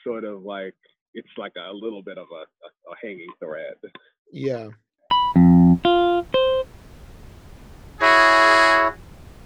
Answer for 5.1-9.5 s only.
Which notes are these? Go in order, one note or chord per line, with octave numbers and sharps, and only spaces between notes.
B5
F2
F4
C5
E4 F#4 G#4 C#5